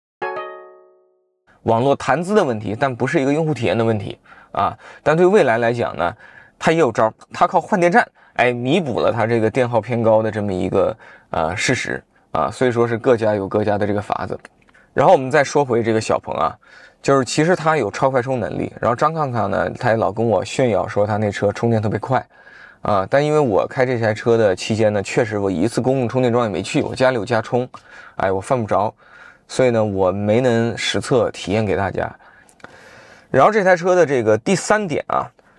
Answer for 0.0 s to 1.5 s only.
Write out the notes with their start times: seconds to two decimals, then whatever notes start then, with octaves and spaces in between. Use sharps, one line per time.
0.22 F#4 A4 C#5 G#5
0.36 D#5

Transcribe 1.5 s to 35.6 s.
网络谈资的问题，但不是一个用户体验的问题啊。但对未来来讲呢，它也有招，它靠换电站，哎，弥补了它这个电耗偏高的这么一个呃事实啊。所以说是各家有各家的这个法子。然后我们再说回这个小鹏啊，就是其实它有超快充能力。然后张康康呢，他也老跟我炫耀说他那车充电特别快啊。但因为我开这台车的期间呢，确实我一次公共充电桩也没去，我家里有家充，哎，我犯不着。所以呢，我没能实测体验给大家。然后这台车的这个第三点啊，